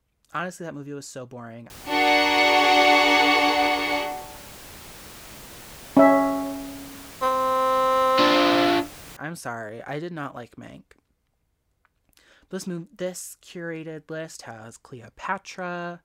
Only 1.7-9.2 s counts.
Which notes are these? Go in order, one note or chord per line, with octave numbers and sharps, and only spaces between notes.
D4 F#4 G#4 A#4 F#5 C#7
C#4 E5
C4
D4 F4